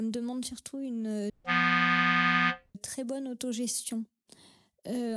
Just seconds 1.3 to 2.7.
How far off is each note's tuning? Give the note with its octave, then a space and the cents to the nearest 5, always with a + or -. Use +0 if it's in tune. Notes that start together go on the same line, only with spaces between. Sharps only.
F3 +0 B3 +0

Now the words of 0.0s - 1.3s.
me demande surtout une euh,